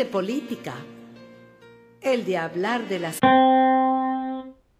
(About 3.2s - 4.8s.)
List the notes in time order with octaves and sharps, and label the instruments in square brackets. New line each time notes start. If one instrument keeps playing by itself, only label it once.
[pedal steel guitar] C4